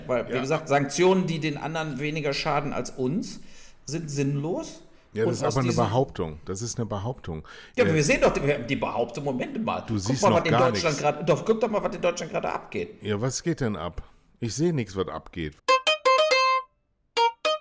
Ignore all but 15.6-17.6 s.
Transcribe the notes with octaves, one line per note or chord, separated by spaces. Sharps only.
C5
D#5
C5
D#5
C5
A#4
D#5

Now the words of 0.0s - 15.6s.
Weil, ja. wie gesagt, Sanktionen, die den anderen weniger schaden als uns, sind sinnlos. Ja, das ist aber eine Behauptung. Das ist eine Behauptung. Ja, aber wir sehen doch die, die Behauptung. Moment mal. Du guck siehst mal, was in Deutschland gerade. Doch, guck doch mal, was in Deutschland gerade abgeht. Ja, was geht denn ab? Ich sehe nichts, was abgeht.